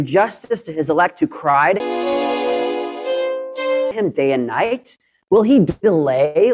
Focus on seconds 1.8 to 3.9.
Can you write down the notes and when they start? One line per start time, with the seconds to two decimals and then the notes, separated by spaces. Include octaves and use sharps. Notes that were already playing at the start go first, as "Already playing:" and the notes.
Already playing: B3 D4 F4 G#4
2.02 C#5
3.05 C5
3.57 D4 C5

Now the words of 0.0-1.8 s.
justice to his elect who cry to